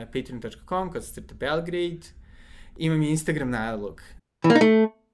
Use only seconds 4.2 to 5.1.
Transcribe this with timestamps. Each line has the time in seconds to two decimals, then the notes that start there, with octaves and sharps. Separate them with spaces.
4.44 E3
4.50 A#3
4.55 D#4
4.61 A3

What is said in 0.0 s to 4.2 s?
patreon.com kod se crta Belgrade. Imam i Instagram nalog